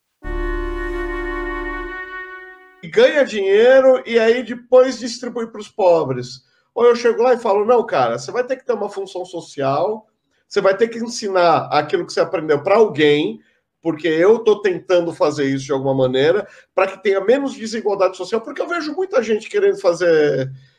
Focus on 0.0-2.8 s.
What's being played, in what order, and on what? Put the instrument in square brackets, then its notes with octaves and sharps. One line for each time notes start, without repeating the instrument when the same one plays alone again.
[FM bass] D1 [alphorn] D4 [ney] F4 [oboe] F#4